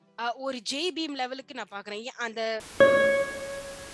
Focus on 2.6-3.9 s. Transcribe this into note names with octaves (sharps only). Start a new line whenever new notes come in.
C#5